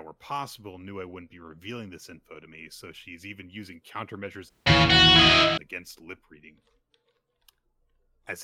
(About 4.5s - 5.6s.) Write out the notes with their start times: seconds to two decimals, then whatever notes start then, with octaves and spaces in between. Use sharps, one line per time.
4.67 G#1 D#2 C#3 E3
4.90 F#4
5.16 E4 D#5